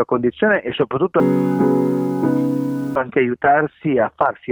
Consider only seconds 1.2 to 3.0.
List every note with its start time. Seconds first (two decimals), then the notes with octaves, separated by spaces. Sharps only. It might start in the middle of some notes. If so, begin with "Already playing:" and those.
Already playing: C#3 F#3 B3 G#4
1.59 C#3 F#3 B3 G#4
2.23 C#3 B3 D#4